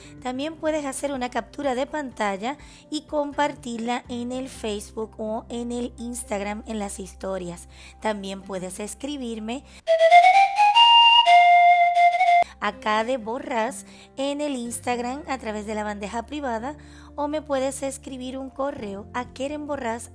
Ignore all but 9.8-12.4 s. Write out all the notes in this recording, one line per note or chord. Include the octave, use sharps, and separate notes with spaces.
E5
E5
F5
F#5
G5
G#5
A#5
F5
F5
F5
F#5
F5